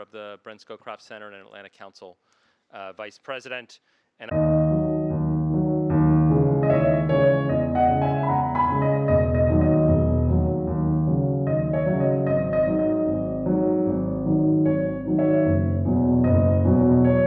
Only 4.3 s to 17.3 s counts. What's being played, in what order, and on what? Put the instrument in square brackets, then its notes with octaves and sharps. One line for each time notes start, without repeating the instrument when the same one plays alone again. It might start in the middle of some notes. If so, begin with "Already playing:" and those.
[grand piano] D#2 D#5
D#3 F#3
D#2
D#3 F#3
D#2
C#3 E3 G#3
D#5
D#2 C#5 E5
C#3 E3 G#3 C#5
E2 D#5
D#5 F#5
C#3 G#3
E5 G#5
B5
E2 F#5 A#5
G#5 B5
C#3 G#3
D#5
E1 D#5
D#5
D#2 D#3 F#3
D#5
E1
D#2 D#3 F#3
D#2
C#3 F#3
D#2 D#5
C#5 E5
C#3 F#3
D#5
G#1 D#5
D#5
G#2 F#3
D#5
G#1
G#2 F#3
G#1
G#2 D#3 F#3
G#1 C#5
G#2 D#3 F#3
C#5 E5
F#1
E2 B2 F#3
F#1 D#5
E2 B2 F#3
C#5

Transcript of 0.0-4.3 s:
of the Brent Scowcroft Center and Atlantic Council uh, vice president. And